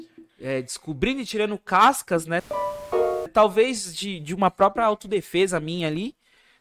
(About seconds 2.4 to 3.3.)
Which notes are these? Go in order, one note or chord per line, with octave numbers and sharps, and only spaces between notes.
D5 B5
F#4 A4 A#4 D#5 F5 C#6